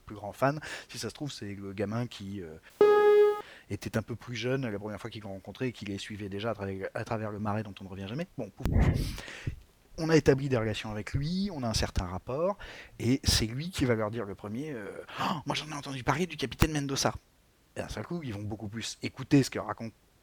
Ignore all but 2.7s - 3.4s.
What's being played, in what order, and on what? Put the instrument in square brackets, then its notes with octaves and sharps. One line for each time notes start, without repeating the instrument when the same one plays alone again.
[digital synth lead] G#4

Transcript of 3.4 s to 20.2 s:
était un peu plus jeune la première fois qu'ils l'ont rencontré et qui les suivait déjà à travers, le marais dont on ne revient jamais. Bon, pouf on a établi des relations avec lui, on a un certain rapport, et c'est lui qui va leur dire le premier euh, Oh, Moi j'en ai entendu parler du capitaine Mendoza. Et d'un seul coup, ils vont beaucoup plus écouter ce qu'on raconte,